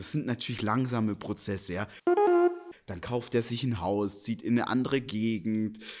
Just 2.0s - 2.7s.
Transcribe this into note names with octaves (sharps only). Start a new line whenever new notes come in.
F4
G#4
F4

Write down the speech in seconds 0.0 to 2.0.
Das sind natürlich langsame Prozesse, ja.